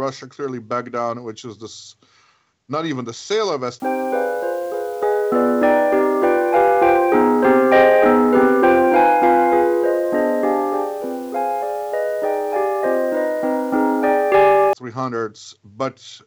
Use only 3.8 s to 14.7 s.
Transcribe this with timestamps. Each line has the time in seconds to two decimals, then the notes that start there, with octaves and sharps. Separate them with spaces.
3.82 C4 D#4 G4 C5 G5
4.12 G#4 B4 D5 F5 G#5
4.42 F4 C5 F5
4.72 G#4 B4 F5
5.02 G#4 B4 D#5 G#5
5.32 B3 F4 G#4 B4 D5
5.62 D#4 B4 D5 G5
5.92 C4 D#4 G4 D5
6.22 F4 B4 D5 G5
6.53 G4 B4 F5 G#5
6.82 F4 C5 G5
7.12 B3 D#4 G#4
7.42 C4 G4 C5
7.72 G#4 C5 D#5 G5
8.02 B3 D#4 G#4
8.33 C4 G4 B4
8.63 C4 F4 C5 G5
8.92 D#4 B4 F5 G#5
9.22 C4 F4 B4 F5 G#5
9.52 F4 G#4 B4
9.83 F4 C5 D#5
10.12 B3 D4 G#4 C5 D#5
10.43 D4 G4 C5 F5 G#5
10.72 G#4 D5 G5
11.02 C4 F4 B4
11.32 G#4 C5 F5 G#5
11.62 G#4 D5 F5 G#5
11.92 G#4 B4 D#5
12.22 D#4 G#4 D5 G5
12.52 G4 D5 F5 G#5
12.83 C4 F4 C5 D#5
13.12 D#4 B4 D#5
13.43 C4 D#4 B4
13.72 C4 D#4 G#4
14.03 G#4 D5 G5
14.32 G4 D5 G#5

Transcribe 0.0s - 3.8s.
Russia clearly backed down, which is this. Not even the sale of S